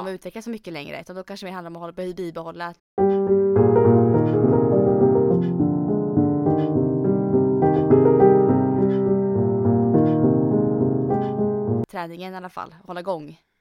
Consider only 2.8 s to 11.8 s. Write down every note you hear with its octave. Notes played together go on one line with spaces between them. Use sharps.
G3 G4
G3
A#2 G#4
A#4
A#2
F4
D#3 A#4
G#4
C3
G#4
A#4
G3 D5
G4
C3 G4
A#4
F3
D3
G#3
D3
D#3 G4
C3
G3
C3
D#3 G4
G4
C3 G#4
A#4
G3 G4
C3
G3
G3
A#2
A#2
D#3 F4
C3
G#3
C3
G#3 G4
G#3
A#2